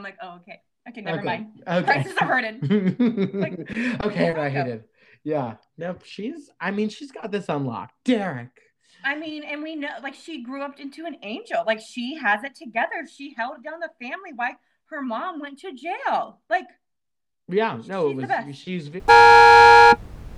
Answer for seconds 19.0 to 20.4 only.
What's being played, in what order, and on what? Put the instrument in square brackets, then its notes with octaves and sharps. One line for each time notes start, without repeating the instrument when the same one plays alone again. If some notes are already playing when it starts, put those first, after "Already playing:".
[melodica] A#4 G#5